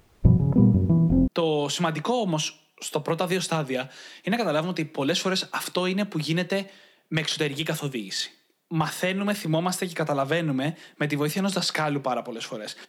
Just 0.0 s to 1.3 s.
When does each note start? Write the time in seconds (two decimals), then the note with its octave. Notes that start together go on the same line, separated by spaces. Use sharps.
0.24 G#1 G2 B2 F3
0.40 C#3
0.56 A#2 G3 B3
0.74 F#2
0.89 E3
1.10 F1 C4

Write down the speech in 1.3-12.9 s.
Το σημαντικό όμως στο πρώτα δύο στάδια είναι να καταλάβουμε ότι πολλές φορές αυτό είναι που γίνεται με εξωτερική καθοδήγηση μαθαίνουμε, θυμόμαστε και καταλαβαίνουμε με τη βοήθεια ενός δασκάλου πάρα πολλές φορές.